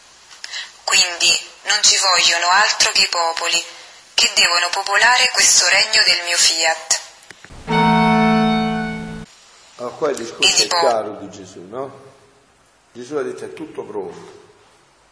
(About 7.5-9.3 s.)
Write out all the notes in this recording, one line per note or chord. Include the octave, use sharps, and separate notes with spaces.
E3 A3 F#5 A#5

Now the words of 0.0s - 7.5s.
Quindi non ci vogliono altro che i popoli che devono popolare questo regno del mio fiat.